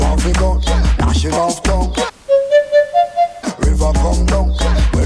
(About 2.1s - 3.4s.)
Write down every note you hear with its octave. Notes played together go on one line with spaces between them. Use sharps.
C#5
D5
D5
F5
F5